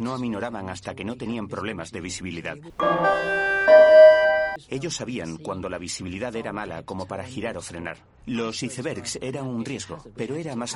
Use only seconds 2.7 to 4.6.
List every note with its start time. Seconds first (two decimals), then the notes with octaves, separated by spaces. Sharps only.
2.80 E3 F3 D5 D6
3.03 G4 G5
3.68 D#5 G5 B5